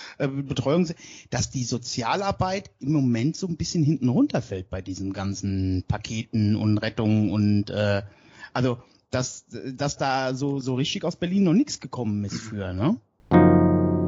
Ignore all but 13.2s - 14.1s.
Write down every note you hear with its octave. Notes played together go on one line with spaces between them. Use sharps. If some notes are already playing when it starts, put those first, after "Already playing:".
F#2 C#3 F3 A#3 D#4